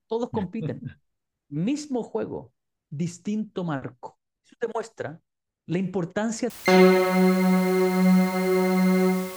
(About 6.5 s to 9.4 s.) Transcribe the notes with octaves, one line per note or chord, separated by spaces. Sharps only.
F#3 C7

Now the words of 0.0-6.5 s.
todos compiten. Mismo juego, distinto marco. Eso demuestra la importancia